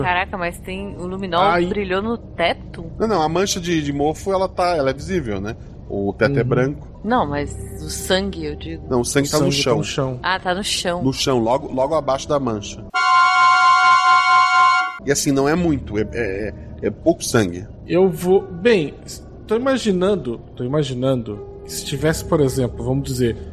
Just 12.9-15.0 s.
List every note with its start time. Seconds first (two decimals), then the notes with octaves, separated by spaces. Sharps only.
12.95 F#5 C6 C#6 F6